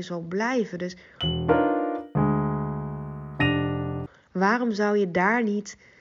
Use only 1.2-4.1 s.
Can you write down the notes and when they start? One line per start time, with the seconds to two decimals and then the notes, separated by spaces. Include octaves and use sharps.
1.21 E1 F#7
1.48 D4 D#4 F4 A#4 B4 C#5
2.15 D2 G#3
3.39 F1 D4 A#6 D#7 F7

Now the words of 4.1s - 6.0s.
waarom zou je daar niet